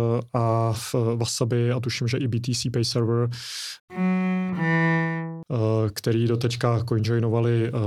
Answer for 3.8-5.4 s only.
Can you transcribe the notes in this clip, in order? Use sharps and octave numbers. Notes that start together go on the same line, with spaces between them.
F#3
E3